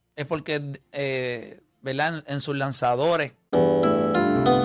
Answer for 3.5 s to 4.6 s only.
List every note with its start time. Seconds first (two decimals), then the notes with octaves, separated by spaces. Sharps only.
3.52 E2 G2 G3
3.83 A2 A3 E4
4.15 G2 G3 F4
4.26 D3
4.35 C2 C3
4.46 B3